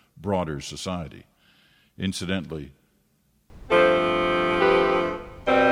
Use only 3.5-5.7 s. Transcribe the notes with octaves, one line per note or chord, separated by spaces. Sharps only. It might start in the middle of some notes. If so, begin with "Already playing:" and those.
G2 F3 A3 C4 A4 C5
G4 B4
B2 G3 C4